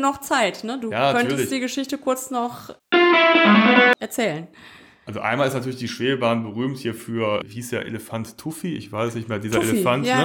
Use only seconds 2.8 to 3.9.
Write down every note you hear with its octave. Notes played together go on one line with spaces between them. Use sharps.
F4
E4
E4
G#3
A3
B3
B3